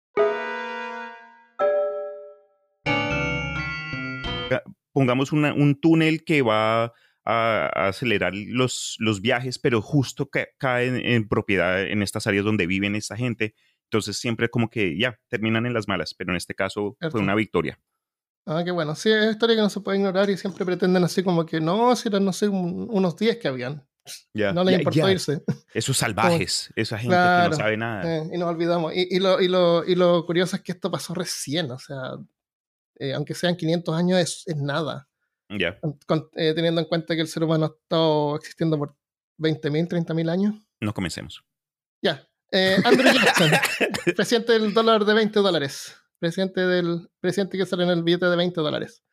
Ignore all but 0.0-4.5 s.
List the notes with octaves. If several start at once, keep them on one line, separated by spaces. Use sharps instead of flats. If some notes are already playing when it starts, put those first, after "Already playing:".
A#3 G#4 B4 E5
G#4 D5 G5 E6
A2 D3 B3 C#4 D4 C#7 D7 F7
C#2 C3 E3 F6 E7
D#3 F6 B6
C3
F1 A#1 F3 B3 G7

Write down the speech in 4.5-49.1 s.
pongamos un túnel que va a, acelerar los, los viajes, pero justo cae en, propiedad en estas áreas donde viven esta gente. Entonces siempre como que ya terminan en las malas, pero en este caso fue una victoria. Ah, qué bueno. Sí, es historia que no se puede ignorar y siempre pretenden así como que no, si eran, no sé, unos días que habían. No les importó irse. Esos salvajes, esa gente que no sabe nada. Eh, y nos olvidamos. Y, y, lo, y, lo, y, lo, curioso es que esto pasó recién, o sea, eh, aunque sean 500 años, es, es nada. Ya. Eh, teniendo en cuenta que el ser humano ha estado existiendo por 20.000, 30.000 años. No comencemos. Ya. Andrew Jackson, presidente del dólar de 20 dólares. Presidente del presidente que sale en el billete de 20 dólares.